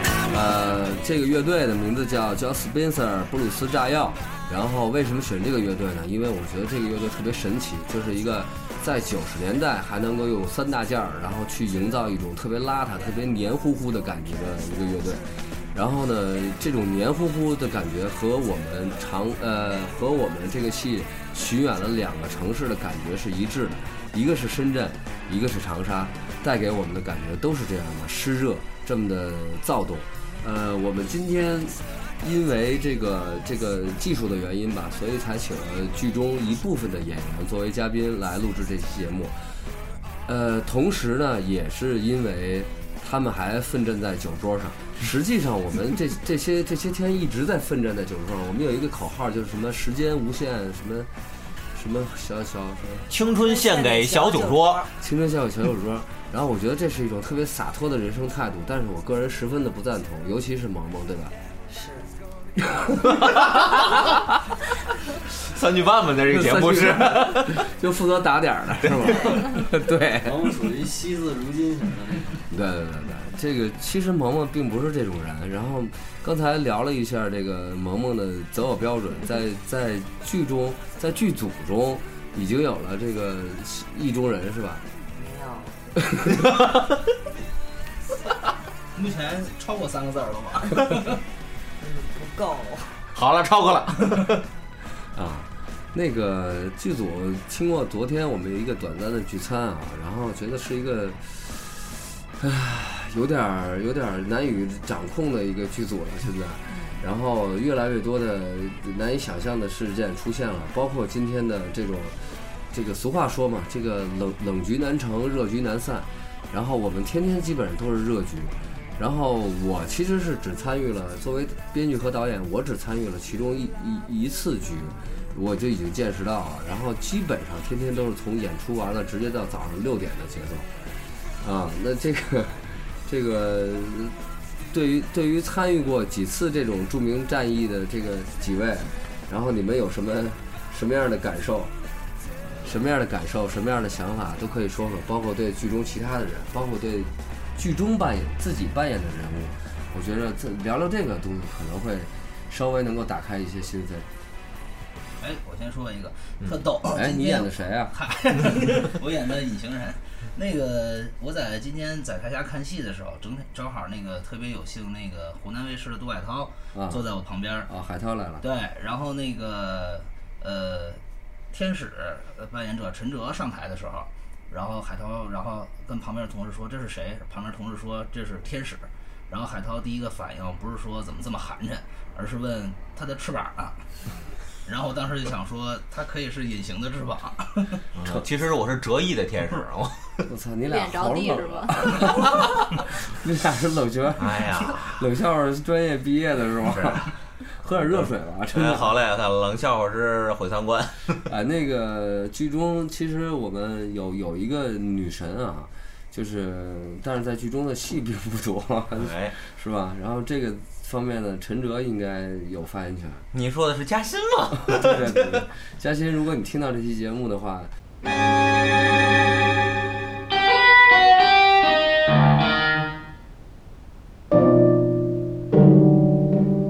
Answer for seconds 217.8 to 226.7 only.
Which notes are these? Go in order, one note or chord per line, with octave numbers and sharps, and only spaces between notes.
G#2 C#4 G4 G#5 D#6 A6
G4
B4
F#4
G4
D#4
D2
D#3
B2 F3 D#4 D5
D3 D#3 F#3 G3
G3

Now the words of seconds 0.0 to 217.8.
呃，这个乐队的名字叫叫 Spencer 布鲁斯炸药。然后为什么选这个乐队呢？因为我觉得这个乐队特别神奇，就是一个在九十年代还能够用三大件儿，然后去营造一种特别邋遢、特别黏糊糊的感觉的一个乐队。然后呢，这种黏糊糊的感觉和我们长呃和我们这个戏巡演了两个城市的感觉是一致的，一个是深圳，一个是长沙，带给我们的感觉都是这样的湿热，这么的躁动。呃，我们今天因为这个这个技术的原因吧，所以才请了剧中一部分的演员作为嘉宾来录制这期节目。呃，同时呢，也是因为他们还奋战在酒桌上。实际上，我们这 这些这些天一直在奋战在酒桌上。我们有一个口号，就是什么时间无限，什么什么小小什么青春献给小酒桌，青春献给小酒桌。然后我觉得这是一种特别洒脱的人生态度，但是我个人十分的不赞同，尤其是萌萌，对吧？是三句半吧，那这个节目是。就负责打点儿的是吗？对。萌萌属于惜字如金型的那种。对对对对，这个其实萌萌并不是这种人。然后刚才聊了一下这个萌萌的择偶标准，在在剧中，在剧组中已经有了这个意中人是吧？没有，目前超过三个字儿了吧？够。好了，超过了。啊，那个剧组经过昨天我们一个短暂的聚餐啊，然后觉得是一个，唉，有点儿有点儿难以掌控的一个剧组了，现在。然后越来越多的难以想象的事件出现了，包括今天的这种，这个俗话说嘛，这个冷冷局难成，热局难散。然后我们天天基本上都是热局，然后我其实是只参与了作为编剧和导演，我只参与了其中一一一次局，我就已经见识到了。然后基本上天天都是从演出完了直接到早上六点的节奏，啊，那这个这个对于对于参与过几次这种著名战役的这个几位，然后你们有什么什么样的感受？什么样的感受，什么样的想法都可以说说，包括对剧中其他的人，包括对剧中扮演自己扮演的人物，我觉得这聊聊这个东西可能会稍微能够打开一些心扉。哎，我先说一个特逗。哎，你演的谁啊？嗨，我演的隐形人。那个我在今天在他家看戏的时候，正正好那个特别有幸，那个湖南卫视的杜海涛啊坐在我旁边儿。啊，海涛来了。对，然后那个呃，天使呃扮演者陈哲上台的时候，然后海涛，然后跟旁边的同事说这是谁？旁边同事说这是天使。然后海涛第一个反应不是说怎么这么寒碜，而是问他的翅膀呢。然后我当时就想说，它可以是隐形的翅膀。嗯其实我是折翼的天使， 我我操，你俩好脸着地是冷啊！吧？你俩是冷学，哎呀，冷笑话专业毕业的是吗？喝点热水吧，真哎，的。好嘞，冷笑话是毁三观。啊， 那个剧中其实我们有有一个女神啊，就是但是在剧中的戏并不多，哎，是吧？然后这个方面呢，陈哲应该有发言权。你说的是嘉欣吗？对对对对，嘉欣，如果你听到这期节目的话，